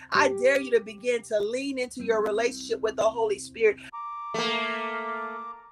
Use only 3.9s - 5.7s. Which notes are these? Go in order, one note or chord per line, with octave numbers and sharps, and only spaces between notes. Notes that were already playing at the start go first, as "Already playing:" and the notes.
A#5 D6
A3 A#3